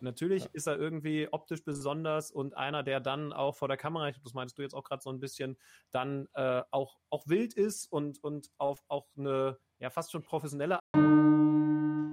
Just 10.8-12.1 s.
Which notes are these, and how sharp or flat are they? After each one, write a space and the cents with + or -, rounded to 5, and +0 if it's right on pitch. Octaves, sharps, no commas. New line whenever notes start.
D3 +25 D#4 -35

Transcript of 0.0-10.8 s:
Natürlich Ja. ist er irgendwie optisch besonders und einer, der dann auch vor der Kamera, ich glaub, das meinst du jetzt auch gerade so ein bisschen, dann äh, auch, auch wild ist und, und auf auch eine ja fast schon professionelle